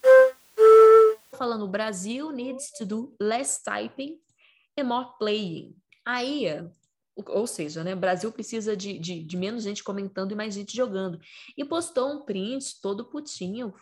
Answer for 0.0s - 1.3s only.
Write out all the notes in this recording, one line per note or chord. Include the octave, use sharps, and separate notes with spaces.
C5
A4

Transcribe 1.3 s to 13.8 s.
falando: Brasil needs to do less typing and more playing. Aí ou seja, né, Brasil precisa de, de, de, menos gente comentando e mais gente jogando. E postou um print todo putinho,